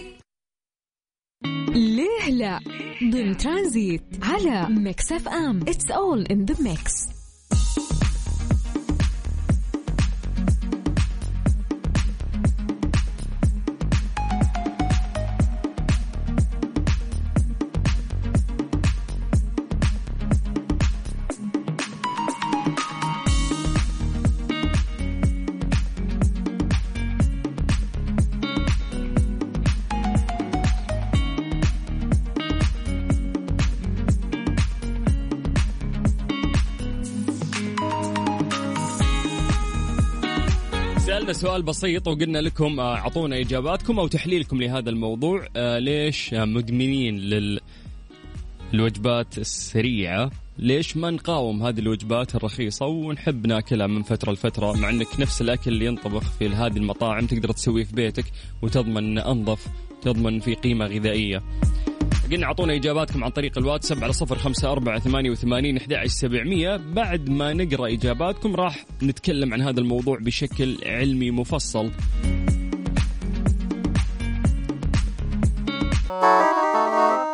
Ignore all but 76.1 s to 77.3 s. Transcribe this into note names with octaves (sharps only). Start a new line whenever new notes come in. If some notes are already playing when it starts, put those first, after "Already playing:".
Already playing: F#3
E4 F#4 A4
D#4 G4
D#4 F#4
G4
A3 F#4 A4
G4
D#4 F#4
C4 G4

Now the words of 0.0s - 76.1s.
ليه لا؟ ضمن ترانزيت على Mix FM. it's all in the mix سؤال بسيط وقلنا لكم آه، أعطونا إجاباتكم أو تحليلكم لهذا الموضوع. آه، ليش مدمنين لل الوجبات السريعة؟ ليش ما نقاوم هذه الوجبات الرخيصة ونحب ناكلها من فترة لفترة مع إنك نفس الأكل اللي ينطبخ في هذه المطاعم تقدر تسويه في بيتك وتضمن أنظف تضمن في قيمة غذائية. قلنا أعطونا إجاباتكم عن طريق الواتساب على صفر خمسة أربعة ثمانية وثمانين سبعمية. بعد ما نقرأ إجاباتكم راح نتكلم عن هذا الموضوع بشكل علمي مفصل.